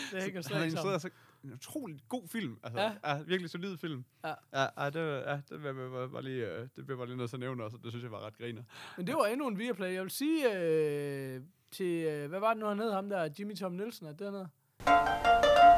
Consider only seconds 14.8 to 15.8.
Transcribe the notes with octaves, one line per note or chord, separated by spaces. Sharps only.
D3 F5
G5
A#3 F5
D5
F5
D3